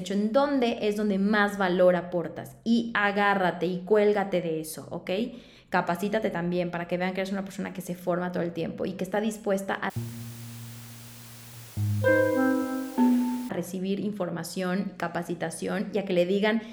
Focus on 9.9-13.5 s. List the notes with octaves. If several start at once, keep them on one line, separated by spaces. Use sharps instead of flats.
A#2
G#2
D#4 B4 C5
C4
B3